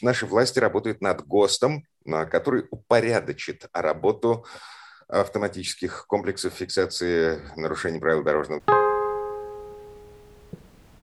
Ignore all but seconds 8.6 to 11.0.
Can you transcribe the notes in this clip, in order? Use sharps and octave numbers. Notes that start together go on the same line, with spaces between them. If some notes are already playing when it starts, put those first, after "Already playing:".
G#4 C5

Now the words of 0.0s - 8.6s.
наши власти работают над ГОСТом, который упорядочит работу автоматических комплексов фиксации нарушений правил дорожного